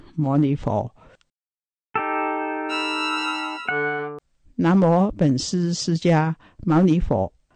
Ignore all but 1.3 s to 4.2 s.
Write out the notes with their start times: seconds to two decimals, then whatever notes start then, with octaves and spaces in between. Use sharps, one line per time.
1.95 D#4 G4 A4
2.69 B5 E6 F6
3.69 D3 F#5